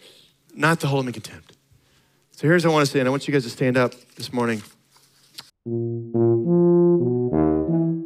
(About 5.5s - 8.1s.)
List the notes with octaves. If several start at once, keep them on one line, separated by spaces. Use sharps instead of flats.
A#2
A#2
F3
B2
D#2
E3